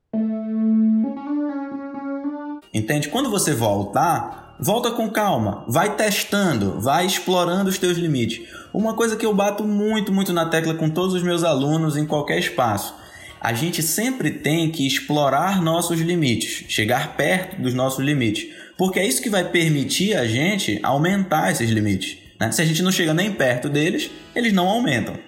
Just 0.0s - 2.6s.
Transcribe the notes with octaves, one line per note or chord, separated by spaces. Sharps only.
A3
C#4
C#4
D4
C#4
C#4
C#4
D4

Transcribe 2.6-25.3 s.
Entende? Quando você voltar, volta com calma, vai testando, vai explorando os teus limites. Uma coisa que eu bato muito, muito na tecla com todos os meus alunos em qualquer espaço. A gente sempre tem que explorar nossos limites, chegar perto dos nossos limites, porque é isso que vai permitir a gente aumentar esses limites. Né? Se a gente não chega nem perto deles, eles não aumentam.